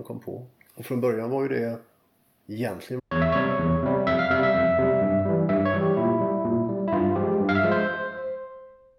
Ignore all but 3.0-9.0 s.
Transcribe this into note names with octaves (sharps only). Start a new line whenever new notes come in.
E2 C#5
E5
C3 G3 C#5
E2
C3 G3
F2 E5
F5
C3 G3 E5
E5
F2
C3 G3
G2
E3 G3
G2 E5
C#5
E3 G3
G4
A#2 E4
G3
A#2
G3
E4
G2 F4
F3 G#3 G4
G2
F5
E5
F3 G#3
C5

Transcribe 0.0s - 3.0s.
kom på. Och från början var ju det... Egentligen